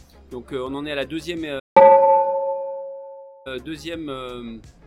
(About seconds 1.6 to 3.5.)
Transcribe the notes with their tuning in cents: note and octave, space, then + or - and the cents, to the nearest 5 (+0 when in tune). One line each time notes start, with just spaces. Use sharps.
C#5 -25 A5 +0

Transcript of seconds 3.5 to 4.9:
deuxième